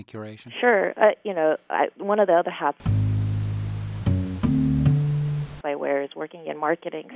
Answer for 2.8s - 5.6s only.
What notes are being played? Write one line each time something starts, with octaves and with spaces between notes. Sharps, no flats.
G#1
F#2
D2 C4
D3